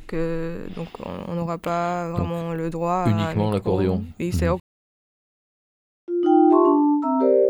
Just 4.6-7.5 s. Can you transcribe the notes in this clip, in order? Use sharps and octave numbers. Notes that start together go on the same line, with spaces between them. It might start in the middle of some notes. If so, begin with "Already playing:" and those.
F4
D#4 F4 G5
F4 G4 E5 A5 C6 C#6
D4 A5
C4 E5 A#5 E6
G4 A#4 C5 D5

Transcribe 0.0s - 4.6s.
que donc on- n'aura pas vraiment le droit uniquement l'accordéon. Oui, c'est Mhm.